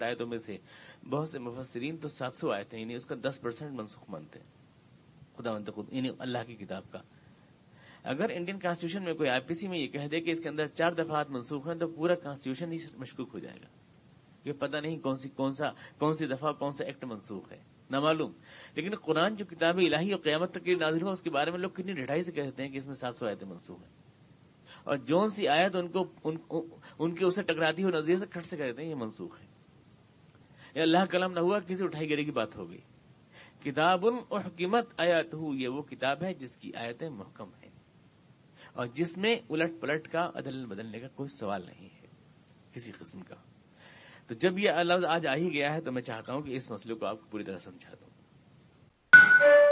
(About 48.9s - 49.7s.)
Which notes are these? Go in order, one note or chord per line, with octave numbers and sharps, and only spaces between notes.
F#6
D5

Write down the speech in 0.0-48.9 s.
آیتوں میں سے بہت سے مفسرین تو سات سو آئے تھے یعنی اس کا دس پرسینٹ منسوخ مانتے ہیں۔ خدا منت خود یعنی اللہ کی کتاب کا۔ اگر انڈین کانسٹیٹیوشن میں کوئی آئی پی سی میں یہ کہہ دے کہ اس کے اندر چار دفعات منسوخ ہیں تو پورا کانسٹیٹیوشن ہی مشکوک ہو جائے گا۔ یہ پتہ نہیں کون سی کون سا کون سی دفعہ کون سا ایکٹ منسوخ ہے۔ نہ معلوم لیکن قرآن جو کتاب الہی اور قیامت تک نازل ہو، اس کے بارے میں لوگ کتنی ڈھائی سے کہتے ہیں کہ اس میں سات سو آیتیں منسوخ ہیں۔ اور جون سی آیت ان کو ان کے اسے ٹکراتی ہوئی نظریے سے کھٹ سے کہتے ہیں یہ منسوخ ہے۔ یہ اللہ کلام نہ ہوا، کسی اٹھائی گری کی بات ہو گئی۔ کتاب اور حکیمت آیات ہو یہ وہ کتاب ہے جس کی آیتیں محکم ہیں۔ اور جس میں الٹ پلٹ کا عدل بدلنے کا کوئی سوال نہیں ہے۔ کسی قسم کا۔ تو جب یہ لفظ آج آ ہی گیا ہے تو میں چاہتا ہوں کہ اس مسئلے کو آپ کو پوری طرح سمجھا دوں